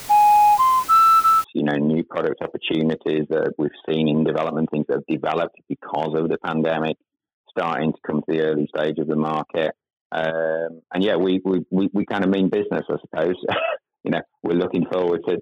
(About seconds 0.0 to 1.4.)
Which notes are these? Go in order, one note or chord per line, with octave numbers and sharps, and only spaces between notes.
G#5
C6
E6
E6